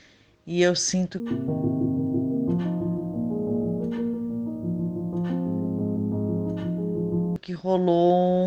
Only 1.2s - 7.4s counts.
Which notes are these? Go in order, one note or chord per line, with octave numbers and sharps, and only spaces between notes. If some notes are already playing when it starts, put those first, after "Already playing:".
Already playing: A#3
C3
D#3
C3
C3
D#3
C3
A#3
F3
D#4
F3
F3
A#2
G#3
A#2
F3
A#3
A#3
A#3
A#2
D#4
F3
F3
F3
F3
C4
G#2
G#2
G#2
G#2
G#2
F3
D#4
F3
G#3
F3
F3